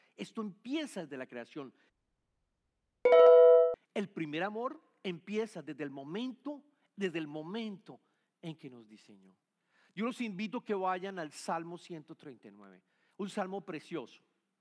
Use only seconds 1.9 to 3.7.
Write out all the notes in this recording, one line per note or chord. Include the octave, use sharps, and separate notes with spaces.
B4
E5
B4
E5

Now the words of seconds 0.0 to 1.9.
Esto empieza desde la creación.